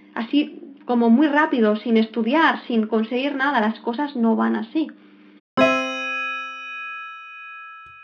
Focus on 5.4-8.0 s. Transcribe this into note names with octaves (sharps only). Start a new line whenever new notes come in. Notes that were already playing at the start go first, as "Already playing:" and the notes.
C4 E5 E6 G#6 D#7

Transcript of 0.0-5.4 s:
así como muy rápido, sin estudiar, sin conseguir nada. Las cosas no van así.